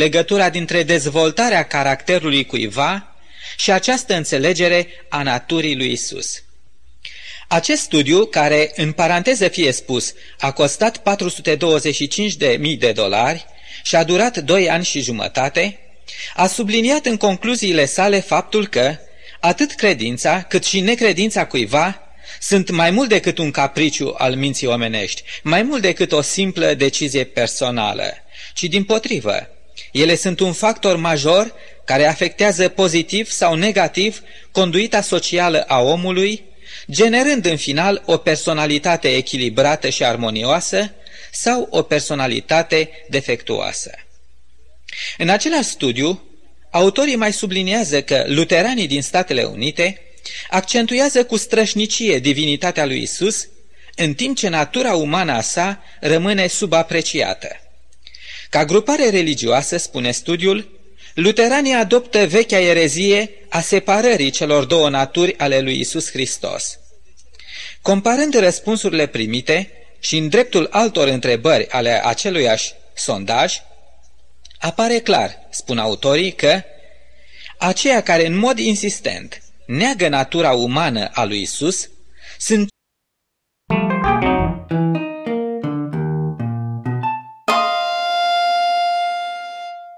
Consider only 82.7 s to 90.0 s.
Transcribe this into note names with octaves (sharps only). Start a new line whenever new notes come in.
F3 G3 A3
C5
B1 A#3 G4 G#4 G5
D2 F#3 C4 D#4
F#1 F2 E3
E3
D#4
A#3
D3
D#2
A#2
B2
A5
D#5 F5 C6